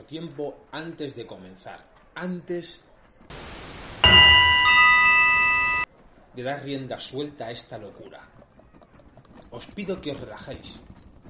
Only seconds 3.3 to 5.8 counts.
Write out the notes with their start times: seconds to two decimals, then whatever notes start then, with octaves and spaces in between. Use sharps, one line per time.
4.04 B5 B6 F7 F#7
4.65 D#6 B6 E7
5.05 E7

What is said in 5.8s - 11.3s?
de dar rienda suelta a esta locura. Os pido que os relajéis.